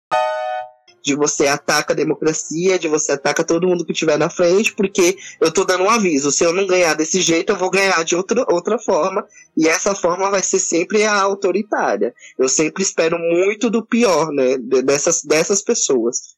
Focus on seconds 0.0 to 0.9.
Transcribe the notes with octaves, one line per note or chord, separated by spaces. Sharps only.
D#5 F#5 A5 D#6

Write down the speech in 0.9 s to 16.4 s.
De você ataca a democracia, de você ataca todo mundo que estiver na frente, porque eu tô dando um aviso, se eu não ganhar desse jeito, eu vou ganhar de outra, outra forma, e essa forma vai ser sempre a autoritária. Eu sempre espero muito do pior, né? Dessas, dessas pessoas.